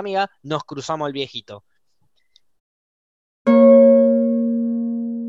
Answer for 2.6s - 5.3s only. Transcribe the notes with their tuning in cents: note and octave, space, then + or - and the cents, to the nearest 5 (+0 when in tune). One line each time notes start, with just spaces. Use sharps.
A#3 +0 C#5 -20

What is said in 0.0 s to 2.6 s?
amigas, nos cruzamos el viejito.